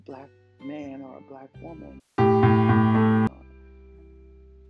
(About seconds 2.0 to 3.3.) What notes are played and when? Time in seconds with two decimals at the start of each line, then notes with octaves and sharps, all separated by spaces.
2.18 A2 G4
2.43 A2
2.69 A2
2.95 A3